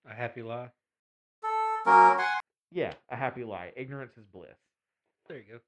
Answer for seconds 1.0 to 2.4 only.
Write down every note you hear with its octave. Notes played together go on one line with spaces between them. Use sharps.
A4
F#3 A#3 C#4 A#4
F#5 G#5 C6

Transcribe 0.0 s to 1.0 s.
A happy lie.